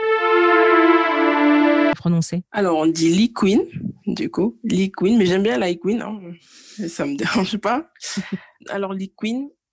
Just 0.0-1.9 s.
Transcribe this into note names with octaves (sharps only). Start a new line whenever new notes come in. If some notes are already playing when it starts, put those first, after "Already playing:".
Already playing: A4
F4
E4
E4
D4
E4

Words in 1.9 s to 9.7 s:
prononcer? Alors, on dit Lee Queen, du coup, Lee Queen, mais j'aime bien Like Queen. Hein. Ça me dérange pas. Alors, Lee Queen,